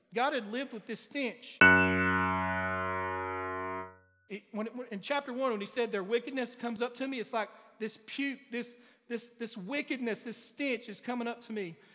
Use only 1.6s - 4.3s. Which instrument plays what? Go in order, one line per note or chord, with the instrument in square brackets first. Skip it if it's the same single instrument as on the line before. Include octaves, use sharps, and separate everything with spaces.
[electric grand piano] F#2 F#6 C#7 E7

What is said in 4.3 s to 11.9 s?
It- when it- in chapter one, when he said their wickedness comes up to me, it's like this puke, this, this, this wickedness, this stench is coming up to me.